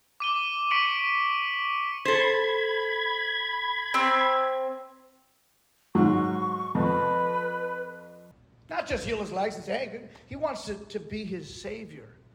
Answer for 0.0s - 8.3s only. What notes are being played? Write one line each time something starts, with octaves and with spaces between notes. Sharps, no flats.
D6 D#7 G7
C#6 B6 C#7 D7 F#7
A4 C5 B5 G#6
C4
G#2 F#3 C#6
F2 B4